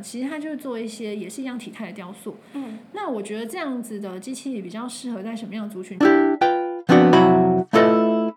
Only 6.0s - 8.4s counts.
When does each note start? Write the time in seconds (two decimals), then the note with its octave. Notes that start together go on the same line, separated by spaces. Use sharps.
6.01 D4 E4 G4
6.41 F4 B4 G5
6.89 F3 B3 C4 D4 F#4
7.13 F2 C3 F#3 E4 F#4 B5
7.73 A3 E4 F4 A4 B4 D#5